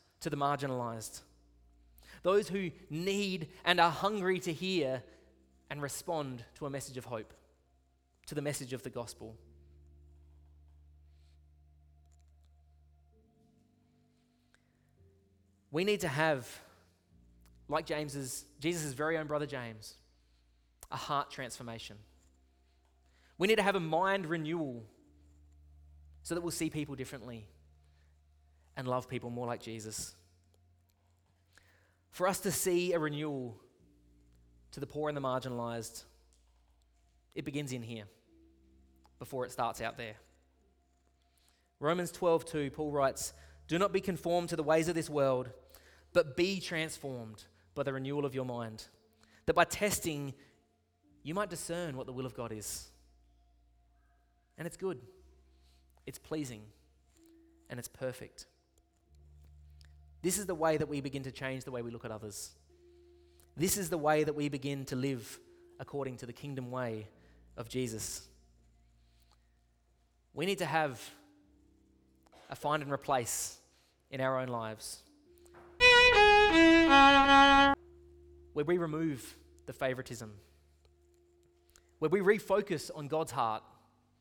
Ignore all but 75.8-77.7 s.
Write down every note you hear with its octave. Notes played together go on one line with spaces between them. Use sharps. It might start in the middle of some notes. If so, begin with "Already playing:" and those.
Already playing: B4
G#4
E4
C#4
C#4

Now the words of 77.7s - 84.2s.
where we remove the favoritism, where we refocus on God's heart,